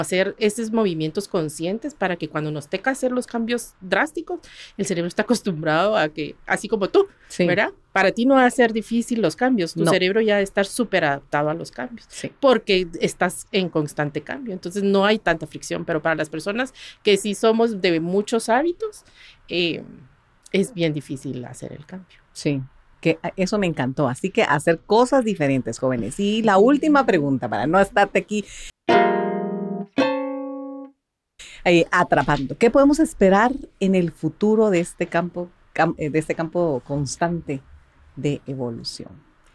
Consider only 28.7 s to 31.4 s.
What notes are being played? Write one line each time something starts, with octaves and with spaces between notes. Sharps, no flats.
F3 G3 G#3 A#3 F4
C#4 C5 A5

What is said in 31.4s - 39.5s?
eh, atrapando, ¿qué podemos esperar en el futuro de este campo, eh, de este campo constante de evolución?